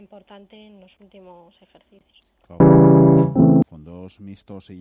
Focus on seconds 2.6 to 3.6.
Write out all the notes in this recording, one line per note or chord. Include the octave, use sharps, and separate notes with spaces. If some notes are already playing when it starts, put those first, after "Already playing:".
Already playing: C#3 E3 G3
C#3 E3 A3 C4